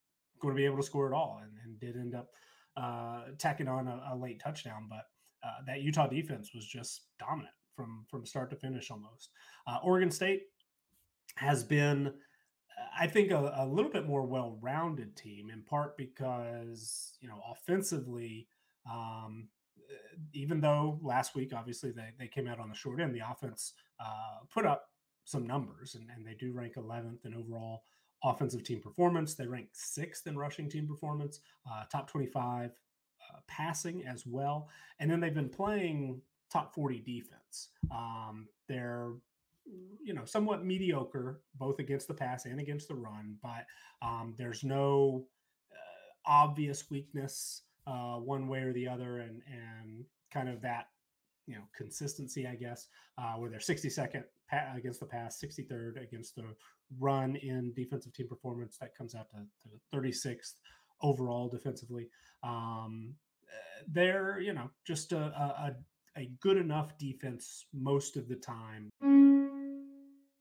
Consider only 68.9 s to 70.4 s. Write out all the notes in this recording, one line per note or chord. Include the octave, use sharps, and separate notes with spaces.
C#4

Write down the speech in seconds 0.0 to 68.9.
going to be able to score at all, and, and did end up uh, tacking on a, a late touchdown. But uh, that Utah defense was just dominant from from start to finish, almost. Uh, Oregon State has been I think a, a little bit more well-rounded team, in part because you know offensively, um, even though last week obviously they, they came out on the short end, the offense uh, put up some numbers, and, and they do rank 11th in overall offensive team performance. They rank sixth in rushing team performance, uh, top 25 uh, passing as well, and then they've been playing top 40 defense. Um, they're you know somewhat mediocre both against the pass and against the run, but um, there's no uh, obvious weakness uh, one way or the other, and and kind of that you know consistency, I guess, uh, where they're 62nd against the pass, 63rd against the run in defensive team performance. That comes out to, to 36th overall defensively. Um, they're you know just a, a, a good enough defense most of the time.